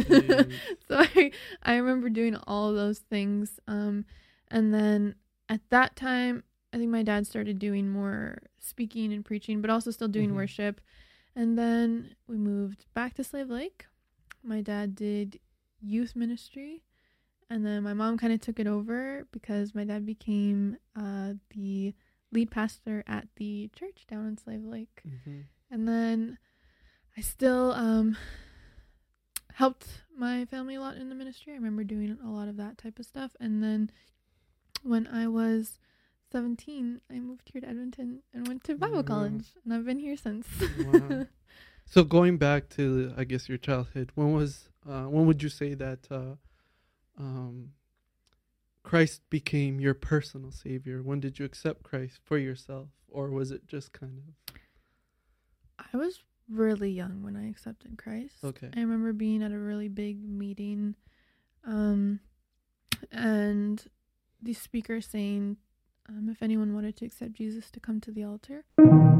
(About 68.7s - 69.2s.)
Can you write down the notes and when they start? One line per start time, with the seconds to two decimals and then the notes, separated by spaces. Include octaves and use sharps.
68.79 D#4
68.85 B2
68.91 D#3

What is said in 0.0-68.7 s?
Jeez. so I I remember doing all those things. Um, and then at that time, I think my dad started doing more speaking and preaching, but also still doing Mhm. worship. And then we moved back to Slave Lake. My dad did youth ministry, and then my mom kind of took it over because my dad became uh, the lead pastor at the church down in Slave Lake. Mhm. And then I still um, helped my family a lot in the ministry. I remember doing a lot of that type of stuff. And then when I was 17, I moved here to Edmonton and went to Bible Wow. college. And I've been here since. Wow. So going back to I guess your childhood, when was uh, when would you say that uh, um, Christ became your personal savior? When did you accept Christ for yourself, or was it just kind of I was really young when I accepted Christ. okay? I remember being at a really big meeting, um, and the speaker saying, um, if anyone wanted to accept Jesus, to come to the altar.